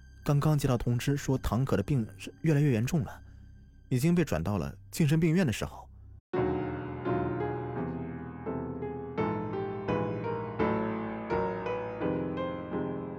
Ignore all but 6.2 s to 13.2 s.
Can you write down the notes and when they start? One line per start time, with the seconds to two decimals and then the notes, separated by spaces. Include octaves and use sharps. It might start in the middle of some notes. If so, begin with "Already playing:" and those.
6.33 E1 D#2 D3 F#3 F#4
7.05 E1 D#2 D3 F#3 F4
7.40 G#4
7.75 E2 C3 E3
8.46 E2 C3 E3 A4
8.82 G#4
9.18 A#1 G#2 E3 G#3 A4
9.53 G4
9.88 A#1 G#2 E3 G#3 B4
10.24 A#4
10.59 A1 A2 F#3 A4
11.30 A1 A2 F#3 A#4
11.66 B4
12.01 F2 C3 D#3 G#3 B4
12.37 C5
12.71 F2 C3 D#3 G#3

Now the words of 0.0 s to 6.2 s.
刚刚接到通知说唐可的病是越来越严重了，已经被转到了精神病院的时候，